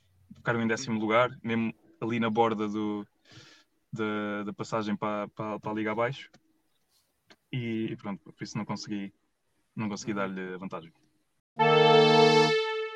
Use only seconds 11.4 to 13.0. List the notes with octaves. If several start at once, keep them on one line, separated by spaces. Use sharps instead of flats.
D#3 A#3 A4